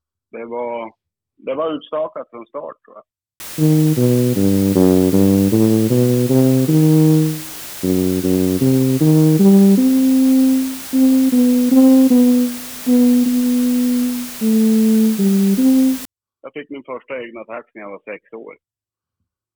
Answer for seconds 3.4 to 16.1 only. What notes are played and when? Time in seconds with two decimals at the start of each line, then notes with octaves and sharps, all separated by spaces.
3.58 D#3
3.97 B2
4.36 G2
4.75 F#2
5.13 G2
5.52 A2
5.90 B2
6.29 C3
6.68 D#3
7.83 F#2
8.23 F#2
8.61 C3
9.00 D#3
9.39 G3
9.78 C4
10.93 C4
11.32 B3
11.71 C4
12.10 B3
12.87 B3
13.26 B3
14.41 A3
15.19 G3
15.58 C4